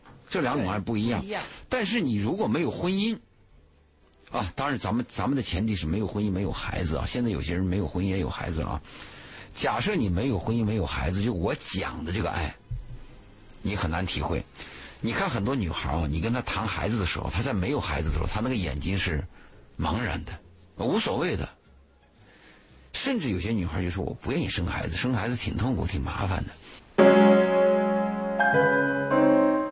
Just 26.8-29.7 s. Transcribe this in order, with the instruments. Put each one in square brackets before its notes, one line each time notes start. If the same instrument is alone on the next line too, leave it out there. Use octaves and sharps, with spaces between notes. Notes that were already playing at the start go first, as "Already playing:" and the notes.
[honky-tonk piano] F#3 G#3 C#4
[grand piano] F5 G#5 G6
C#3 B4
C4 D#4 C#5